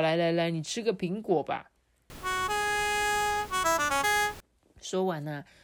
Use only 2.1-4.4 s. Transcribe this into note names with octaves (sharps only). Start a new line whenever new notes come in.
F#4
G#4
F#4
E4
D4
C#4
G#4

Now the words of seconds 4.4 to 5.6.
说完呢，